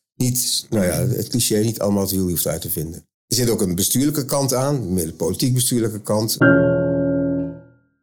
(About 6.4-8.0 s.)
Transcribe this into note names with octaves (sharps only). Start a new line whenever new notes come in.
E1 C#3 F3 C#4 F6 G6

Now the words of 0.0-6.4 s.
niet, nou ja, het cliché niet allemaal het wiel hoeft uit te vinden. Er zit ook een bestuurlijke kant aan, meer de politiek-bestuurlijke kant.